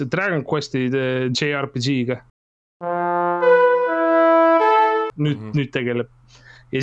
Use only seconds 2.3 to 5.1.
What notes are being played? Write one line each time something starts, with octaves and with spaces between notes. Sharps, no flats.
F3
B4
E4
A4